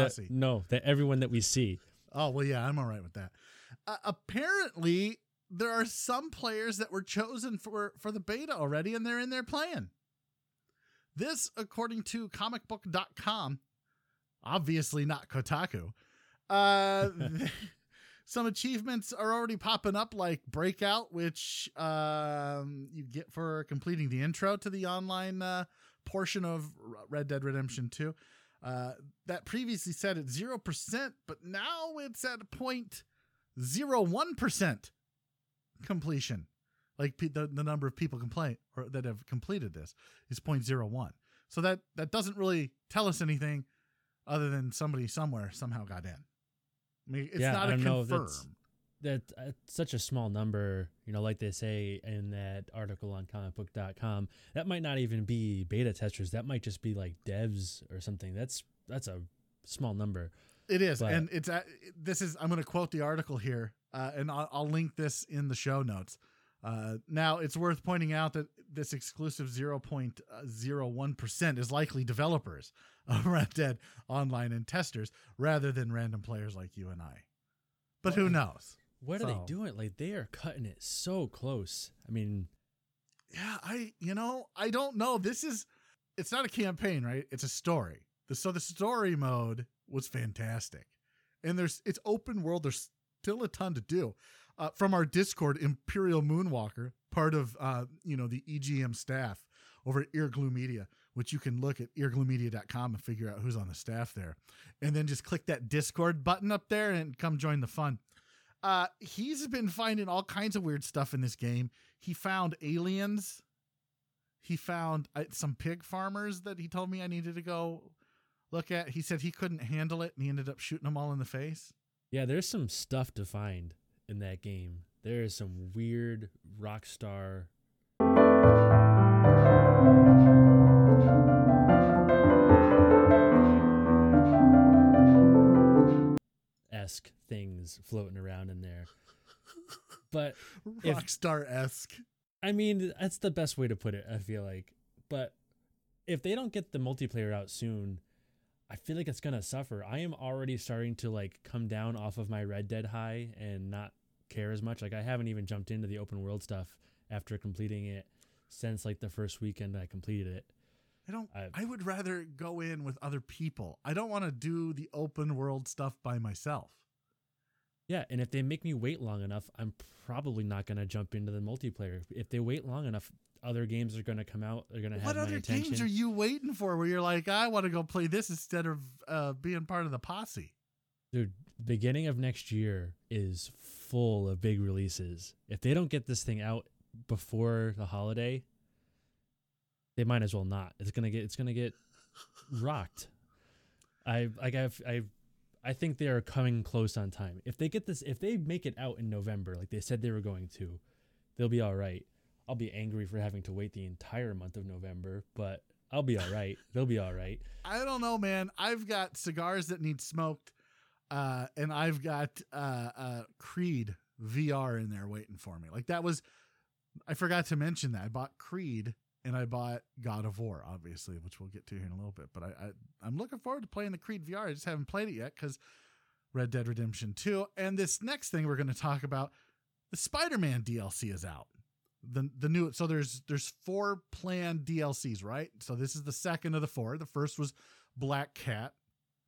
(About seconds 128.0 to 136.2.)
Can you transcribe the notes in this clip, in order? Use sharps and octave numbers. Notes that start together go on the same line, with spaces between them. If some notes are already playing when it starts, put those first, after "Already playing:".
Already playing: F2 A3 G4 B4 E5
A3 B4 D5
A2 B4 D5
A2
G3
D2 B4 D5
C5 E5
D2
B4 D5
C3
C5 E5
C2 D5 F5
C5 E5
C2
B4 D5
C2
B4 D5
E2 A4 C5
D5 F5
D3
D5 F5
E2
E5 G5
F3 D5 F5
D5 F5
F3
C5 E5
G2
B4 D5
G2 A4 C5
B4 D5
G2
A4 C5
G2
C5 E5
E2
E2
E2
D3 D5 F5
E5 G5
F2
D5 F5
F2
E5 G5
C3 D5 F5
B4 D5
F3
A4 C5
F3
G4 B4
D3 A4 C5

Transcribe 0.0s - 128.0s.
posse. that no, that everyone that we see. Oh, well, yeah, I'm all right with that. Uh, apparently, there are some players that were chosen for, for the beta already, and they're in there playing. This, according to comicbook.com, obviously not Kotaku. Uh, some achievements are already popping up, like Breakout, which um, you get for completing the intro to the online uh, portion of Red Dead Redemption 2. Uh, that previously said at 0%, but now it's at 0.01% completion. Like pe- the, the number of people complain or that have completed this is 0.01. So that, that doesn't really tell us anything other than somebody somewhere somehow got in. I mean, it's Yeah, not I a know, confirm. That uh, such a small number, you know, like they say in that article on comicbook.com, that might not even be beta testers. That might just be like devs or something. That's that's a small number. It is, But- and it's uh, this is. I'm going to quote the article here, uh, and I'll, I'll link this in the show notes. Uh, now, it's worth pointing out that this exclusive 0.01 percent is likely developers of Red Dead Online and testers, rather than random players like you and I. But who knows? What are they doing? Like they are cutting it so close. I mean, Yeah, I you know I don't know. This is it's not a campaign, right? It's a story. The, so the story mode was fantastic, and there's it's open world. There's still a ton to do. Uh, from our Discord, Imperial Moonwalker, part of uh, you know the EGM staff over at Earglue Media, which you can look at eargluemedia.com and figure out who's on the staff there, and then just click that Discord button up there and come join the fun. Uh, he's been finding all kinds of weird stuff in this game. He found aliens. He found uh, some pig farmers that he told me I needed to go look at. He said he couldn't handle it and he ended up shooting them all in the face. yeah, there's some stuff to find in that game. There is some weird Rockstar